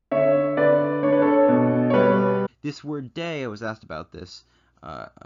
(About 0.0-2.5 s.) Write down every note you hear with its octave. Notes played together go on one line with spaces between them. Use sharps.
D3 C#5 E5
D3 B4 D5
D4 C#5
B4
A4 C#5
B2
C#5
G3 B4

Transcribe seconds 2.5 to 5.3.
this word day, I was asked about this uh,